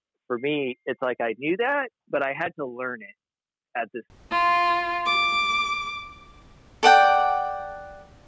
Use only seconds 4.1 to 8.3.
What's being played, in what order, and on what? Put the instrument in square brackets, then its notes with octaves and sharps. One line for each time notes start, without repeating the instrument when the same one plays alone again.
[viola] F4
D6
[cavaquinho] A4 D5 F#5 G5